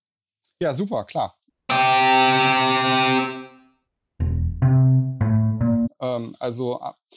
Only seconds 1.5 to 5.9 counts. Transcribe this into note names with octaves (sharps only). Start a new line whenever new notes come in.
C4 G4
E1
C3
A2
A#2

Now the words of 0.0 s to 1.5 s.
Ja, super, klar.